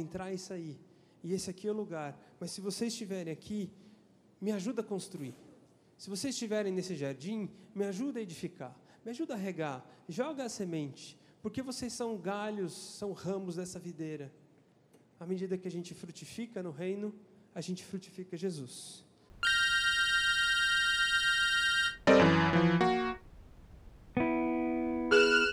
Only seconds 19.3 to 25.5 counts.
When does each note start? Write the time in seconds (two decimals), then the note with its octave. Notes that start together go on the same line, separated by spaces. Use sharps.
19.43 F6 G6 A#6
22.07 G3 C4 A4 A#4 D5 D#5
22.19 F#2 E3
22.53 E3 F3
22.81 A#3 F#4
24.17 B3 E4
25.11 G#4 B4 F6 F#6 E7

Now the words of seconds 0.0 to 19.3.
entrar e sair. E esse aqui é o lugar. Mas se vocês estiverem aqui, me ajuda a construir. Se vocês estiverem nesse jardim, me ajuda a edificar. Me ajuda a regar. Joga a semente. Porque vocês são galhos, são ramos dessa videira. À medida que a gente frutifica no reino, a gente frutifica Jesus.